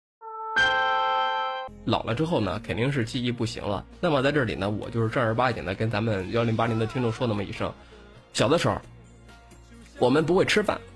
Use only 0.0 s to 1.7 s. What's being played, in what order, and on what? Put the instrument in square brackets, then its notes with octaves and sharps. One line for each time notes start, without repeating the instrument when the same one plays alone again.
[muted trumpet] A4
[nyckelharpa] C5 G5 [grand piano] G6 G7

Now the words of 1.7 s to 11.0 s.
老了之后呢，肯定是记忆不行了。那么在这里呢，我就是正儿八经的跟咱们幺零八零的听众说那么一声：小的时候，我们不会吃饭，